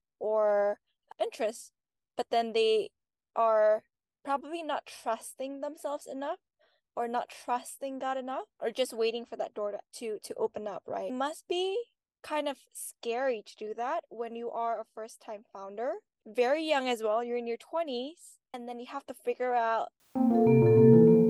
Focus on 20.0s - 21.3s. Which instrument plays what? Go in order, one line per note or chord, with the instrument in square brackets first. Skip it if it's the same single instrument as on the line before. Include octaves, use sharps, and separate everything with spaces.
[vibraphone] A#3 [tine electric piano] C4
[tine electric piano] A#3 [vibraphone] F4 A4
[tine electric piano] C3 [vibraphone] A#3
[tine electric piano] A#2 [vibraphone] F4 A4
[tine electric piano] C3 [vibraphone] A#3
[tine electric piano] E3 [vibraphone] F4 A4
[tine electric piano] F3 [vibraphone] A#3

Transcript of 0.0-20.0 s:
or interest. But then they are probably not trusting themselves enough or not trusting God enough or just waiting for that door to, to, open up, right? It must be kind of scary to do that when you are a first time founder. Very young as well, you're in your 20s, and then you have to figure out